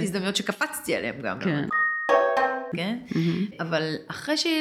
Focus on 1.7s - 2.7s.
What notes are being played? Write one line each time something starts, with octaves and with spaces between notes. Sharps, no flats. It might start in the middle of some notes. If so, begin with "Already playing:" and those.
D#6 A#6
G4 B4 C#5 E5
C4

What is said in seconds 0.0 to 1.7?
הזדמנויות שקפצתי עליהן גם, כן.